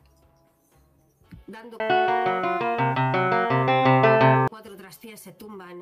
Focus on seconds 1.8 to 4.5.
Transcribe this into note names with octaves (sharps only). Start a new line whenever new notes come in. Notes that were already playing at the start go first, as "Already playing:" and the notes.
Already playing: A3
F#4
A#3
F#3
F4
A#3
C3
C3
F#3
A#3
C3
C4
C3
A3
C3